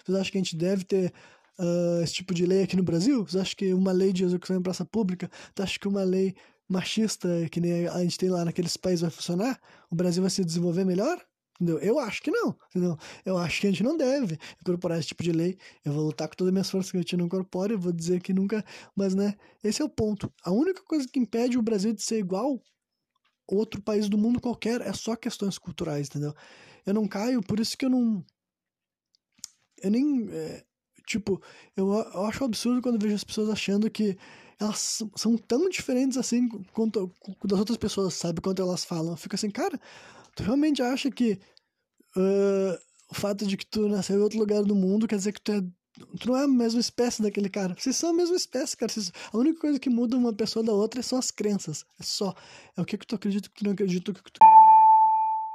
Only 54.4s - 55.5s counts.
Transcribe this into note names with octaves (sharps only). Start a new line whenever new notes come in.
A5